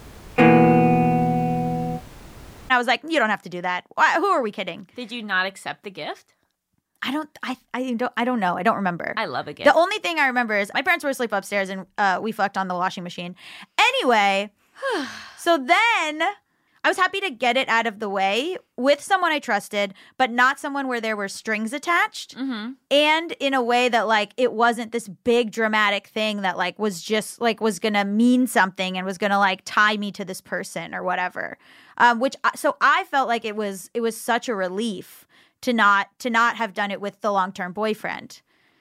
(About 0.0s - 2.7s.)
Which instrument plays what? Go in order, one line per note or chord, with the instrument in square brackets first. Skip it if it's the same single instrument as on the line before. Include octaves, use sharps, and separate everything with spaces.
[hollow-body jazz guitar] B2 E3 A#3 B3